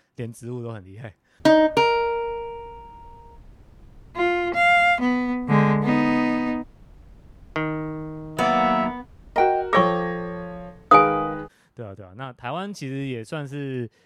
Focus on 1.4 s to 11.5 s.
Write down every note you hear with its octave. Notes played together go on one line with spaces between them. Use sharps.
D#4
A#4
F4
F5
B3
D3 G#3
B3 D#4
D#3
F#3 A#3 B3 D5 E5
F#4 A#4 D#5 G5
F3 A4 C#5 G5 C#6 D6 A#6
D#3 G#3 A#4 B4 F5 G#5 D#6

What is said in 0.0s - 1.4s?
连植物都很厉害，